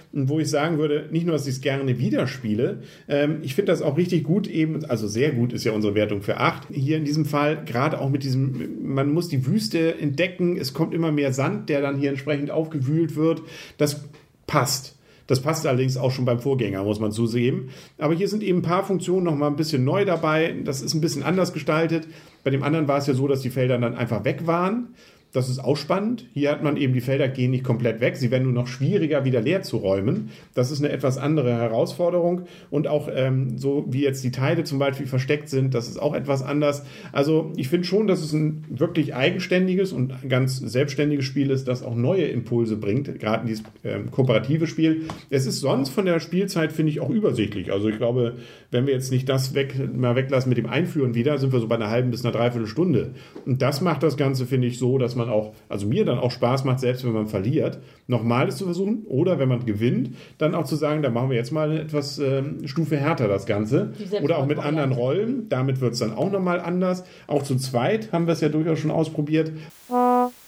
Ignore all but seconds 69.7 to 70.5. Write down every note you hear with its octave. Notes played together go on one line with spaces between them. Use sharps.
B3